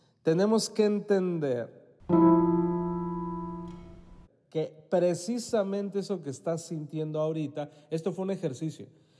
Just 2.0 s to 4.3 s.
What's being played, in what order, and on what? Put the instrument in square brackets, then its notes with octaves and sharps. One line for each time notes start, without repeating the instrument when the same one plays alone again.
[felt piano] F3 E4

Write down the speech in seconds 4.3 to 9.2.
que precisamente eso que estás sintiendo ahorita, esto fue un ejercicio,